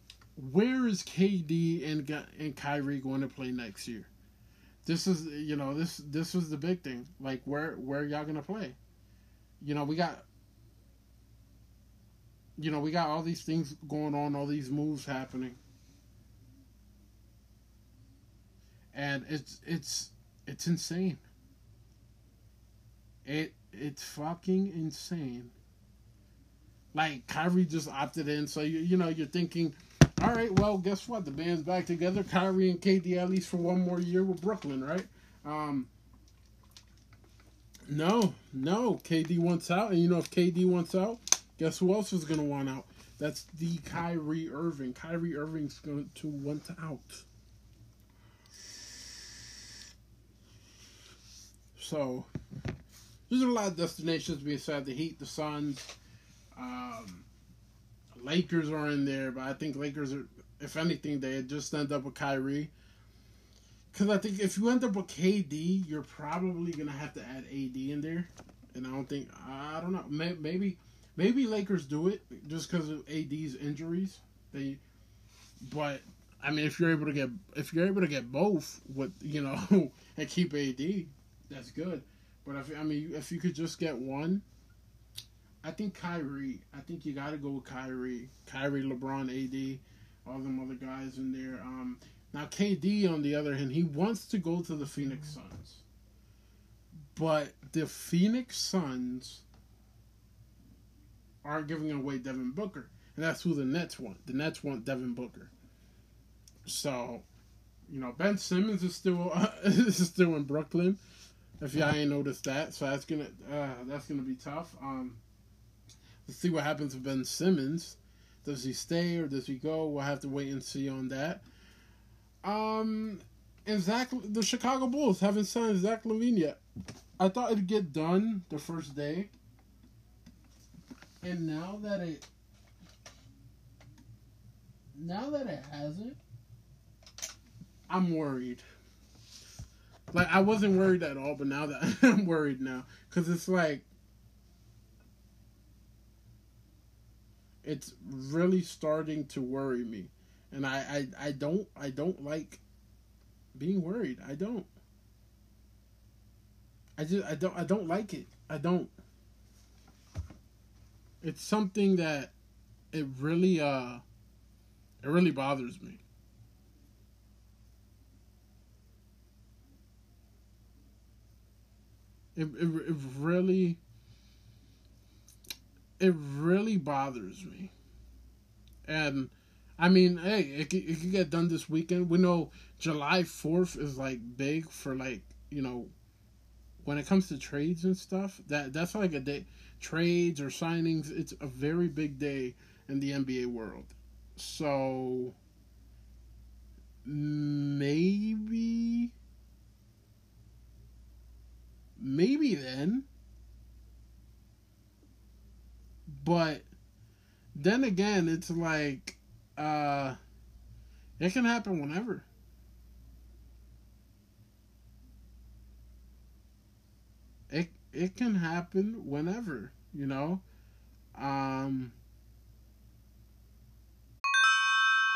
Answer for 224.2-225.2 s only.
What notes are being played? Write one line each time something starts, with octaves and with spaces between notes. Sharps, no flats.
C#6
G6
E6